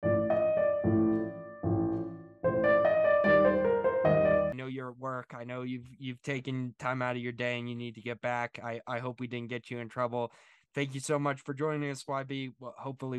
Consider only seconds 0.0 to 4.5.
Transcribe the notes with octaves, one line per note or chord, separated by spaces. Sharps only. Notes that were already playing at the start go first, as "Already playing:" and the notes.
A1 A2 F3 D5
D#5
D5
A1 A2 F3
A1 A2 F3
A1 A2 F3 C5
D5
D#5
D5
D#2 D#3 G3 D5
C5
A#4
C5
D#2 D#3 G3 D#5
D5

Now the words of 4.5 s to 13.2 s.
know you're at work. I know you've you've taken time out of your day and you need to get back. I I hope we didn't get you in trouble. Thank you so much for joining us, YB. Well, hopefully